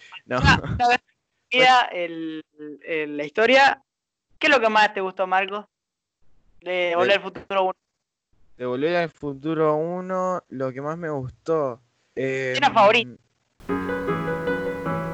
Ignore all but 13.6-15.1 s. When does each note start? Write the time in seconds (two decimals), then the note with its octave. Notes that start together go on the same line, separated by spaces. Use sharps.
13.69 F#2 G#4
13.89 B4
14.07 E3 G#4
14.27 B4
14.46 F#2 B4
14.66 B4
14.86 E3 C#4